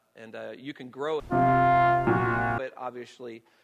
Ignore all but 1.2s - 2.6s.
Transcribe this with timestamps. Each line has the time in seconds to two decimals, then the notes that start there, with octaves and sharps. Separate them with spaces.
1.32 C3 F4
2.07 A#2 F#4